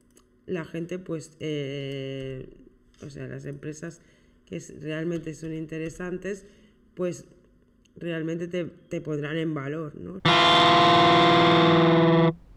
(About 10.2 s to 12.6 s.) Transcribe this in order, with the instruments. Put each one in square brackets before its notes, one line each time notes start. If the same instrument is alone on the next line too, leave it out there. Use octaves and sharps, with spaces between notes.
[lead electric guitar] E3 F4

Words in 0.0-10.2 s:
la gente, pues, eh, o sea, las empresas que realmente son interesantes, pues realmente te, te, pondrán en valor, ¿no?